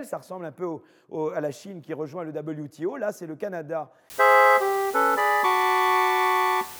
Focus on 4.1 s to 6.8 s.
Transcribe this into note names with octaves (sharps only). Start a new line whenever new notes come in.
G#4 C5 E5
G4
C#4 A4 B4
G#4 D5 B5
F#4 A5 B5 C#6 D6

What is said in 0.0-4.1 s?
Ça ressemble un peu à la Chine qui rejoint le WTO. Là, c'est le Canada